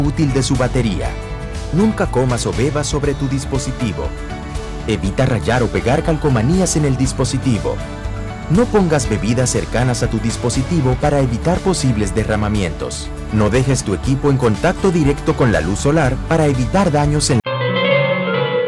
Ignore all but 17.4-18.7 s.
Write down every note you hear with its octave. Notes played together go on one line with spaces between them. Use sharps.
B2 C5
B4
F#3
C5
C#5
C#3 C5
F#3
A#4
C#3 B4